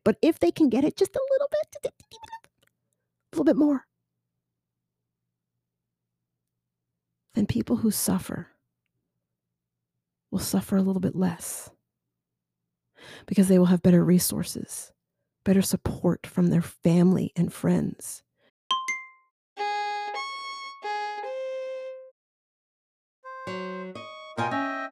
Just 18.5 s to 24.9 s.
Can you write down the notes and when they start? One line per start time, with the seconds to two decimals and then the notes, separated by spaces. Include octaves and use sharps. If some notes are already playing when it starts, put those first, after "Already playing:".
18.71 C6
18.88 C7
19.57 G#4
20.16 C#6
20.83 G#4
21.25 C5
23.24 C5
23.47 F#3
23.95 D#5 C#6
24.37 B2 F4 A#4 D#5 G5 G#5
24.51 C#4 D#5 E5 G5